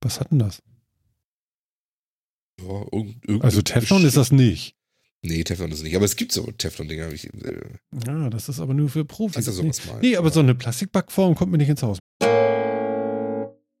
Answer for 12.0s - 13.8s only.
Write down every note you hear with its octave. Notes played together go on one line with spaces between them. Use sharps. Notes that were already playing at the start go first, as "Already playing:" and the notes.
A2 A#3 C#4